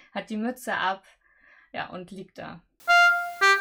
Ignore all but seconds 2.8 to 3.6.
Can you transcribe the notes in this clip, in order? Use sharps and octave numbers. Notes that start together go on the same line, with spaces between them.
F5
G4